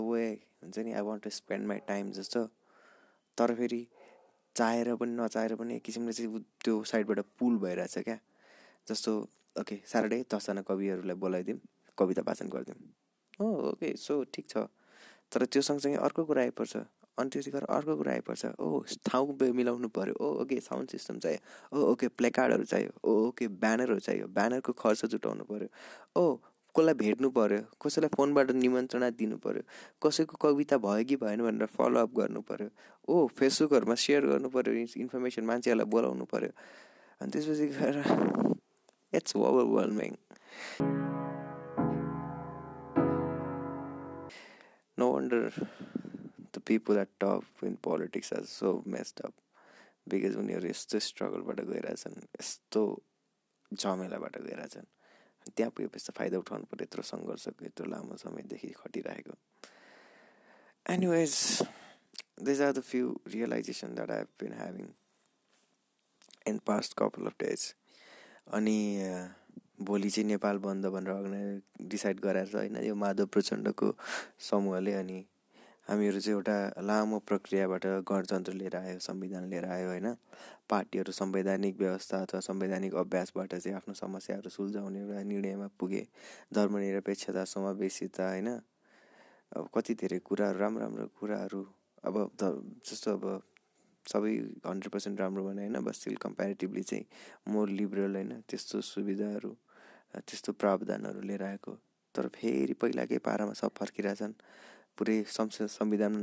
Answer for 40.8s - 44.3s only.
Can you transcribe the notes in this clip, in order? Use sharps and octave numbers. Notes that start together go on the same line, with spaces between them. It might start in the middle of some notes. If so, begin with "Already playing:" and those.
Already playing: C#3 E3 G#3 C#4
D#2 C#3 E3
F#2 C#3 E3 B3 E4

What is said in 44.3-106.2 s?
no wonder people at top in politics are so messed up because उनीहरू यस्तो स्ट्रगलबाट गइरहेछन् यस्तो झमेलाबाट गइरहेछन् त्यहाँ पुगेपछि त फाइदा उठाउनु पऱ्यो यत्रो सङ्घर्षको यत्रो लामो समयदेखि खटिरहेको anyways these are the few realization that I have been having in past couple of days अनि भोलि चाहिँ नेपाल बन्द भनेर अर्गनाइज डिसाइड गराएर होइन यो माधव प्रचण्डको समूहले अनि हामीहरू चाहिँ एउटा लामो प्रक्रियाबाट गणतन्त्र लिएर आयो संविधान लिएर आयो होइन। पार्टीहरू संवैधानिक व्यवस्था अथवा संवैधानिक अभ्यासबाट चाहिँ आफ्नो समस्याहरू सुल्झाउने एउटा निर्णयमा पुगे। धर्मनिरपेक्षता समावेशिता होइन। अब कति धेरै कुराहरू राम्रो राम्रो कुराहरू अब जस्तो अब सबै हन्ड्रेड पर्सेन्ट राम्रो भने होइन बस स्टिल कम्पेरिटिभली चाहिँ मोर लिबरल होइन त्यस्तो सुविधाहरू त्यस्तो प्रावधानहरू लिएर आएको। तर फेरि पहिलाकै पारामा सब फर्किरहेछन्। पुरै संविधानमा